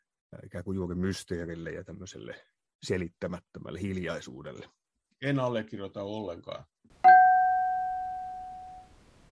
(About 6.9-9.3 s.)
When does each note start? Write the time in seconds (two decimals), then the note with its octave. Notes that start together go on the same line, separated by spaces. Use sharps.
7.04 F#5 G6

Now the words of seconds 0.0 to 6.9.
ikään kuin juuri mysteerille ja tämmöiselle selittämättömälle hiljaisuudelle. En allekirjoita ollenkaan